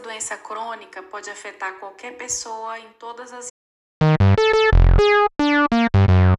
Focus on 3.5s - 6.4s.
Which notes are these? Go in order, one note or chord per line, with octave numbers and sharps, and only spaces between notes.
D#3
G2
A4
A4
F1
G#4
D4
A#3
G2
F#2